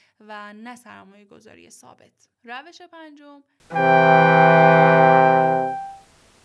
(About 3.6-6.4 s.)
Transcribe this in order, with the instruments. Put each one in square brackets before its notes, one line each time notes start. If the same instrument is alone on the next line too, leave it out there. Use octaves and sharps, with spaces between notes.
[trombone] C3 [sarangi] E3 [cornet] G5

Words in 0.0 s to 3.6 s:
و نه سرمایه گذاری ثابت. روش پنجم